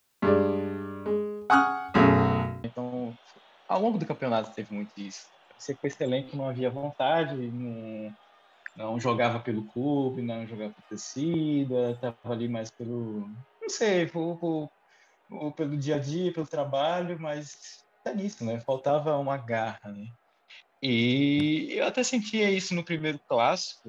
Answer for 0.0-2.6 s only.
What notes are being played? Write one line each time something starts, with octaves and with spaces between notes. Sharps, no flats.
G2 G#3 D5
G#3
F#5 G#5 C#6 D#6 F6 F#6
B1 F#2 A3 F#4 G#4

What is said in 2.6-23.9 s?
Então, ao longo do campeonato teve muito isso. Parecia que com esse elenco não havia vontade, não, não jogava pelo clube, não jogava por torcida, estava ali mais pelo, não sei, por, por, por, pelo dia a dia, pelo trabalho, mas tá nisso, né? Faltava uma garra, né? E eu até sentia isso no primeiro clássico.